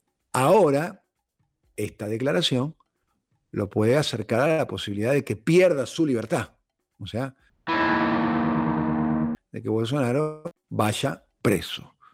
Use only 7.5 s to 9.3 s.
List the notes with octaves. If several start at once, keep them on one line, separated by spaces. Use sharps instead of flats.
D#2 E3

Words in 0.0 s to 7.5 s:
Ahora esta declaración lo puede acercar a la posibilidad de que pierda su libertad, o sea,